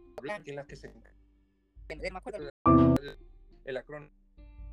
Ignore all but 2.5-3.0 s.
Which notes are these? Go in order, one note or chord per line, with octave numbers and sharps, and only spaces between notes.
E2 C3 E3 D6